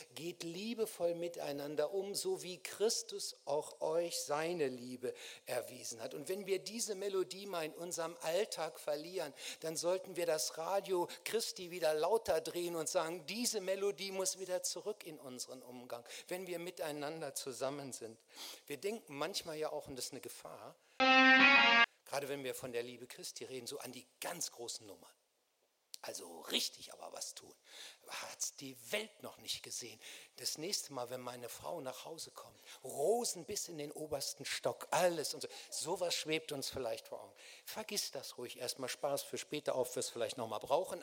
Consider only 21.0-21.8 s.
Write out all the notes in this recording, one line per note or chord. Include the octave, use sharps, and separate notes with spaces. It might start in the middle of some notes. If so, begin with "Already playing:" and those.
Already playing: C4
C#4
A#3